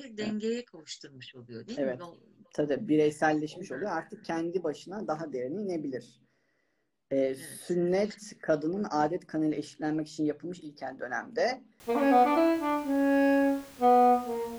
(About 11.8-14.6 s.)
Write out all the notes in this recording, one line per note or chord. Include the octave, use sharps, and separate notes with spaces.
A#3
D4
C#4
B3
D4
E4
D4
C#4
B3
A#3